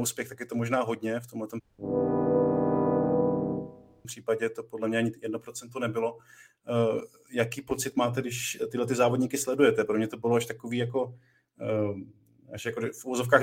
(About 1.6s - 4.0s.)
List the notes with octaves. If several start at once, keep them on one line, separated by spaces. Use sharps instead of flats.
C2 G2 D#3 B3 B4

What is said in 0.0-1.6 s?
úspěch, tak je to možná hodně. V tomto